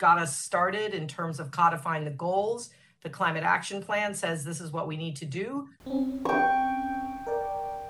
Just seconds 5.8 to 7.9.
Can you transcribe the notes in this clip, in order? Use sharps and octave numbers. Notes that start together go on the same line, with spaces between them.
C4 C#4
G5 C#6
A#4 D5